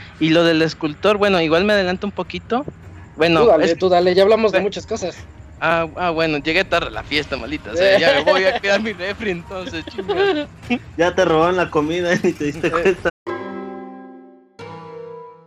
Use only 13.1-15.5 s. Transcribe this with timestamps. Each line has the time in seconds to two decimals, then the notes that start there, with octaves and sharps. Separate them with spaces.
13.27 G3 C4 F4 F#4 D5
14.59 E3 A#4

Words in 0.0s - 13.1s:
Y lo del escultor, bueno, igual me adelanto un poquito. Bueno, tú dale, tú dale, ya hablamos de muchas cosas. Ah, ah, bueno, llegué tarde a la fiesta, malita. O sea, ya me voy a quedar mi refri entonces, chingada. Ya te roban la comida y te diste cuenta.